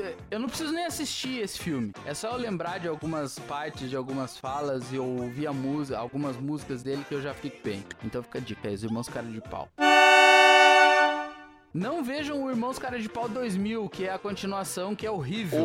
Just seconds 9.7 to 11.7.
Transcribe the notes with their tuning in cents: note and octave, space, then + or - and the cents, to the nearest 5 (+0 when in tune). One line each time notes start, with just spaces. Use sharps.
D4 +20 F#4 +45 F#5 +0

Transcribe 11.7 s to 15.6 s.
Não vejam o Irmãos Cara de Pau 2000, que é a continuação, que é horrível.